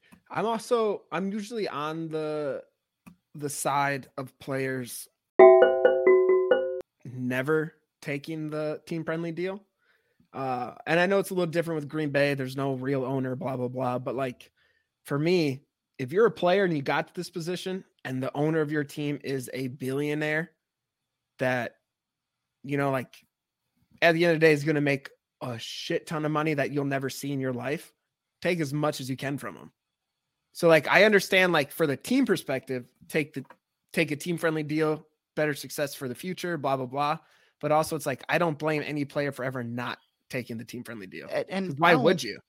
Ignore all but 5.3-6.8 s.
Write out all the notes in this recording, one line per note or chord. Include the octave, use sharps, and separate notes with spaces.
F#4 E5 G5
C5
C5
F#4
F#4
C5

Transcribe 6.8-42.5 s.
never taking the team friendly deal. Uh, and I know it's a little different with Green Bay. There's no real owner, blah blah blah. But like for me, if you're a player and you got to this position, and the owner of your team is a billionaire, that you know, like at the end of the day, is going to make a shit ton of money that you'll never see in your life. Take as much as you can from them. So like I understand like for the team perspective, take the take a team friendly deal, better success for the future, blah blah blah. But also it's like I don't blame any player for ever not taking the team friendly deal. And, why would you?